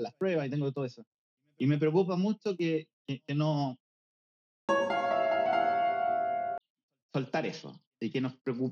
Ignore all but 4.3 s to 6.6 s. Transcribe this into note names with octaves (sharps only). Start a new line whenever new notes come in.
C#5
F5
E5
F5
F#5
F5